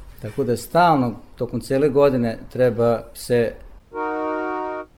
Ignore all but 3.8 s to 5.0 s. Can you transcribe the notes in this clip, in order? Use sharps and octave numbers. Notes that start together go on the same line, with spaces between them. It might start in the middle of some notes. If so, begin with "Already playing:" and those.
D#4 F#4 A#4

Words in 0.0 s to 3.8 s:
tako da stalno, tokom cele godine, treba se